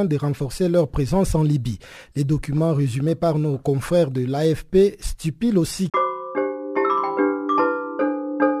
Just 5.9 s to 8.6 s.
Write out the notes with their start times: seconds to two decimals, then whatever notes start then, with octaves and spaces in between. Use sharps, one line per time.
5.94 F#4 C5 B5 D6
6.35 D4 G4 C5
6.75 E4 G4 C5 A5 C6
6.85 E6
6.90 B5 D6
6.97 C6
7.04 G5 B5
7.17 D4 G4 B4
7.49 D6
7.58 E4 B4 A5 C6
7.99 D4 A4 C5
8.40 D4 A4 C5